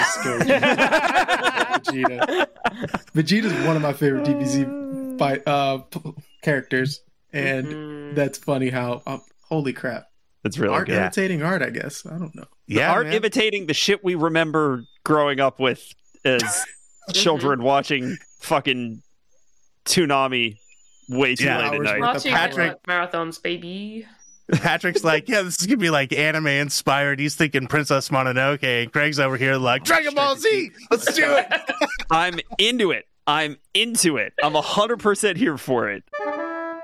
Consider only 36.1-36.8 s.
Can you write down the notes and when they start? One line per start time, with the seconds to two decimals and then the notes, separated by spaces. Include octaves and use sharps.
36.13 D5
36.19 G#4
36.26 D4
36.32 D5
36.38 E4